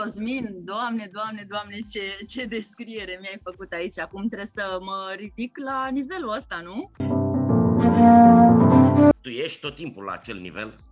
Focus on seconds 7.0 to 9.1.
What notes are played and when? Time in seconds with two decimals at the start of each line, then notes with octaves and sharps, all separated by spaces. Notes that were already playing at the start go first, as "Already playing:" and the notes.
Already playing: G2 C3
7.10 G2 C3
7.34 G2 C3
7.49 F2 A#2
7.64 G2
7.77 F2 A#3
7.88 G2
7.94 A#3
8.25 F2
8.48 F2 A#2
8.60 G2 C3
8.71 G2 C3 C4
8.95 D4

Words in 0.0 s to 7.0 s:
Cosmin! Doamne, doamne, doamne, ce, ce descriere mi-ai făcut aici. Acum trebuie să mă ridic la nivelul ăsta, nu?